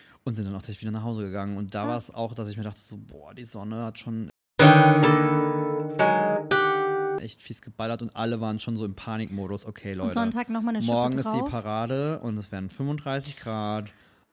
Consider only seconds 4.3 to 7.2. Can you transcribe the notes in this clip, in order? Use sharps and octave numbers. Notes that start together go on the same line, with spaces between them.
D3 D#3 B4 C#5 G5
A#3 A4 B4
F#3 G#3
G4 F#5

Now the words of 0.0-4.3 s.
und sind dann auch tatsächlich wieder nach Hause gegangen. Und da war es auch, dass ich mir dachte so, boah, die Sonne hat schon